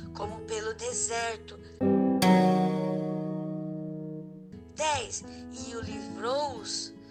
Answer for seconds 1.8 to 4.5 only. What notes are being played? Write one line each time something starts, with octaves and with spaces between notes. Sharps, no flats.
E3 G3 C4
D#3 F#3